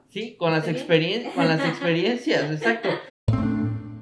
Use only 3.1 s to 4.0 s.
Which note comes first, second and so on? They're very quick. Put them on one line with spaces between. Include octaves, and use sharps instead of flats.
A2 C4 A3 D4